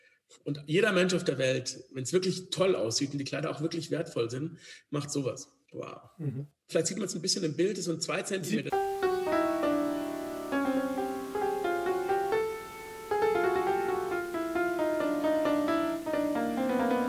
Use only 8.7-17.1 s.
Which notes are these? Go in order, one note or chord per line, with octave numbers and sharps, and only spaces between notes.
G4
F#4
D#4
E4
D4
C#4
C4
C#4
G4
G#4
G4
F4
F#4
G4
A4
G#4
A4
F4
F#4
F#4
G4
F#4
F4
E4
F4
D#4
D4
D#4
D4
E4
D#4
D4
A#3
C4
B3
A#3
B3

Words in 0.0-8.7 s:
Und jeder Mensch auf der Welt, wenn es wirklich toll aussieht und die Kleider auch wirklich wertvoll sind, macht sowas. Wow. Mhm. Vielleicht sieht man es ein bisschen im Bild, so ein 2 cm.